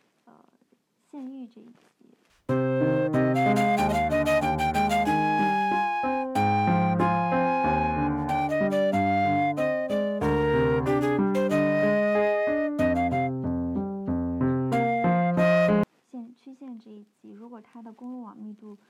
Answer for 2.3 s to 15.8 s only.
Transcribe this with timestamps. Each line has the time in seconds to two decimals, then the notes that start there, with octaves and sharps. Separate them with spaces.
2.49 C3 C5
2.81 D#3
3.14 C3 D#5
3.35 F5
3.46 G#3
3.56 F5
3.78 D#2 G5
3.90 D#5
3.93 F5
4.10 D3 D#5
4.26 D#5
4.42 D#2 G5
4.59 G5
4.74 G#3 G5
4.90 F5
5.06 D#3 G#5
5.39 G3
5.71 F4
6.03 C4
6.35 G#2 G5
6.67 F3
6.99 F4 G#5
7.32 C4
7.64 D#2
7.96 D3
8.28 D4 G5
8.50 D#5
8.61 G3
8.71 D5
8.93 G2 F5
9.25 D3
9.57 C4 D#5
9.89 G#3 D5
10.21 D2 A#4
10.54 C3
10.86 D4 G4
11.02 G#4
11.19 G3
11.35 C5
11.50 D3 D#5
11.82 G#3
12.15 G#4
12.47 D4
12.79 F2 D#5
12.95 F5
13.11 C3 F5
13.44 F2
13.76 G3
14.08 F2
14.41 C3
14.72 A#3 F5
15.04 F3
15.37 F3 D#5
15.68 G#3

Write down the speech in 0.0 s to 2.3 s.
呃，县域这一级，